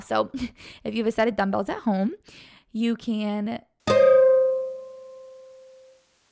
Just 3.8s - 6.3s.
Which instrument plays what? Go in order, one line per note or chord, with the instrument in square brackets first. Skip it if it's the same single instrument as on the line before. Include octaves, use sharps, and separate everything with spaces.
[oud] C5 D#5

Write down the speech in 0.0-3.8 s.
So, if you have a set of dumbbells at home, you can